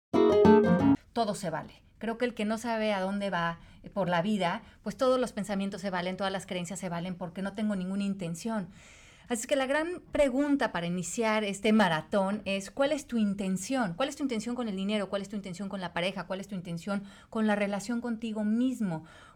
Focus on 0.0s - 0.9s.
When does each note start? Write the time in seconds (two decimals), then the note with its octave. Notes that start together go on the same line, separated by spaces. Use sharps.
0.13 A#3 E4 F#4 G#4
0.30 G#4 D#5
0.45 A3 D4 G#4 A5
0.64 F3 A#3 C5
0.79 D2 G#2 C#4